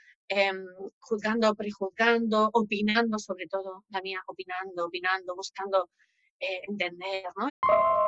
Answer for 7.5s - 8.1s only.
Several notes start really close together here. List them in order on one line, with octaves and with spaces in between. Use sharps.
C6 C#6 D#5 E5